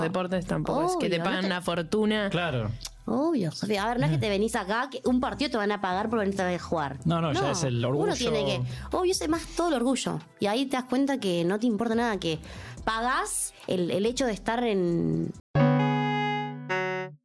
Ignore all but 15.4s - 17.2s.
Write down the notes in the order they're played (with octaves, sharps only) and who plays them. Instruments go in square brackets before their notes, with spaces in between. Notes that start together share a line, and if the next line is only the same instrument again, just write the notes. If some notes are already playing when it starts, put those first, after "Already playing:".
[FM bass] D3 [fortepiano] B3 C#5 [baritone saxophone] C4
[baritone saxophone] G#4
F#3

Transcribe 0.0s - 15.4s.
Deportes tampoco es que te pagan no te- una fortuna. Claro. Obvio, Sofía. A ver, no es que te venís acá, que un partido te van a pagar por venirte a jugar. No, no, ya es el orgullo. Uno tiene que. Obvio, es más todo el orgullo. Y ahí te das cuenta que no te importa nada, que pagás el, el hecho de estar en.